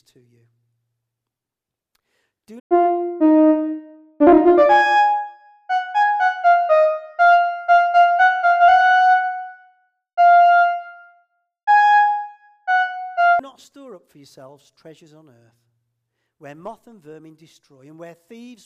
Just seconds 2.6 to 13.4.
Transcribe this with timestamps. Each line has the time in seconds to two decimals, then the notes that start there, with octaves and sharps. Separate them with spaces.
2.71 F4
3.20 D#4
4.20 D4
4.27 F4
4.32 D#4
4.45 F4
4.58 D5
4.69 G#5
5.69 F#5
5.94 G#5
6.20 F#5
6.44 F5
6.69 D#5
7.19 F5
7.68 F5
7.94 F5
8.19 F#5
8.43 F5
8.60 F5
8.68 F#5
10.17 F5
11.67 G#5
12.67 F#5
13.17 F5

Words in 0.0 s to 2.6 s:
to you. Do